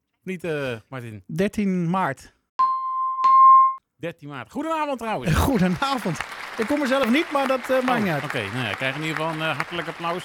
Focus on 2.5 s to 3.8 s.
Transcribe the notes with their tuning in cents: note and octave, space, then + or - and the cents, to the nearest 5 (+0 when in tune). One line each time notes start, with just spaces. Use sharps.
C6 +0
C6 +20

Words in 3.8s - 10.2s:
13 maart. Goedenavond trouwens. Goedenavond. Ik kom er zelf niet, maar dat uh, maakt oh, niet uit. Oké, okay, nou ja, ik krijg in ieder geval een uh, hartelijk applaus.